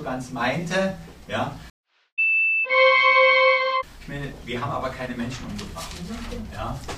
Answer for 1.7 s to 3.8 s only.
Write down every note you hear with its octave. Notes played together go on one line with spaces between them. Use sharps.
E7
C5 C6 C#6 C#7